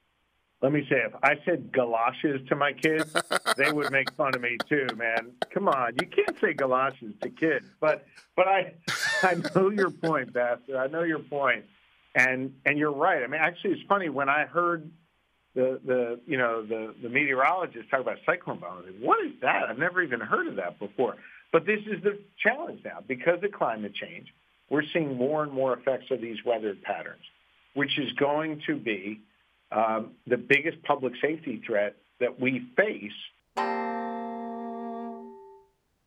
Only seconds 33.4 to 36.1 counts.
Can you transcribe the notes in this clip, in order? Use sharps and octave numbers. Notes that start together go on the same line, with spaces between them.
F3 G3 A#3 C4 G4 A5 A#6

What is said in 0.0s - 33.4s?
let me say, if I said galoshes to my kids, they would make fun of me too, man. Come on, you can't say galoshes to kids. But but I I know your point, Bastard. I know your point, and and you're right. I mean, actually, it's funny when I heard the the you know the the meteorologist talk about cyclone bomb. Like, what is that? I've never even heard of that before. But this is the challenge now. Because of climate change, we're seeing more and more effects of these weather patterns, which is going to be um, the biggest public safety threat that we face